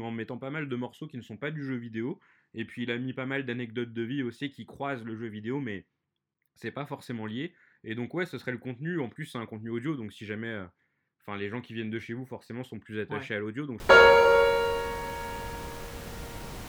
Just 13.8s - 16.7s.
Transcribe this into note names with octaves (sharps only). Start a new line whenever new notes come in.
A#4 C#5 F6